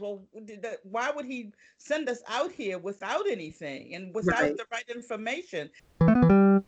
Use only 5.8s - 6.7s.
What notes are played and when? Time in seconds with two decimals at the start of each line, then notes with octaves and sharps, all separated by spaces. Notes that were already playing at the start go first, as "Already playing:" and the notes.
6.01 E3
6.08 A3
6.15 B3
6.22 E3
6.30 G3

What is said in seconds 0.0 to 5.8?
Well, did that, why would he send us out here without anything and without Right. the right information?